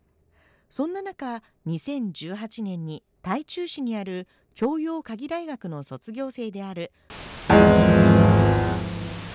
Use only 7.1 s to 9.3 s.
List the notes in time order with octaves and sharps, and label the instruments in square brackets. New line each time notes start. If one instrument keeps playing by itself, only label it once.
[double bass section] G#1 E3 F3 [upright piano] E2 G#3